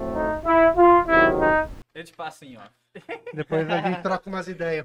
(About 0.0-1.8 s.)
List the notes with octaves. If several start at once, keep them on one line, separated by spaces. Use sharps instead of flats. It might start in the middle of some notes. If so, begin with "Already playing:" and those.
Already playing: A2 F#3 A3 C4
D#4
E4
F4
C#2 C3 D#3 F#3 E4
D#4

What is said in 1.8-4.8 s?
Eu te passo em off. Depois a gente troca umas ideias.